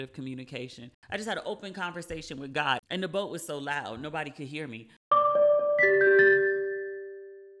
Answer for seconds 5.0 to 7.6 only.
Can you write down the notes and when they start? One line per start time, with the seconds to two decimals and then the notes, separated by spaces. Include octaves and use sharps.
5.11 D5 D6
5.35 D5
5.59 D5
5.79 B6
5.83 G4 A6
6.01 G6
6.07 G4
6.19 A6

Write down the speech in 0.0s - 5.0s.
of communication. I just had an open conversation with God and the boat was so loud, nobody could hear me.